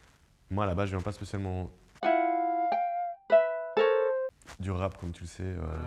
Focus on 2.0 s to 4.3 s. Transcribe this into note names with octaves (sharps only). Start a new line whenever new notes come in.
E4 F4 F5 F#5
G5
B4 E5
A4 A#4 C5 C#5